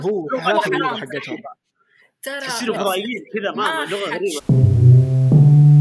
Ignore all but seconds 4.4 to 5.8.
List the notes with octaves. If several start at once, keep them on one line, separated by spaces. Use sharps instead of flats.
C3
G2
B2
C3
D3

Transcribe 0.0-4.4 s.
هو حياته حرام. اللغة حقتهم. ترى تحسينه فضائيين كذا ما ما لغة غريبة.